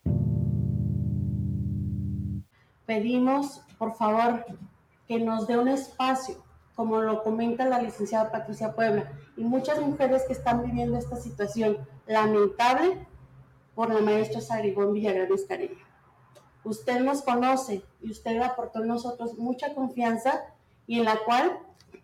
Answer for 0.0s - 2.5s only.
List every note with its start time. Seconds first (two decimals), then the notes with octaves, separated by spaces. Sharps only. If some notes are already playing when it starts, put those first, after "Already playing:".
0.06 E2 G2 A#2 D3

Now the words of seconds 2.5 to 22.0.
Pedimos, por favor, que nos dé un espacio como lo comenta la licenciada Patricia Puebla, y muchas mujeres que están viviendo esta situación lamentable por la maestra Sarigón Villagrán Escareño. Usted nos conoce y usted aportó a nosotros mucha confianza y en la cual,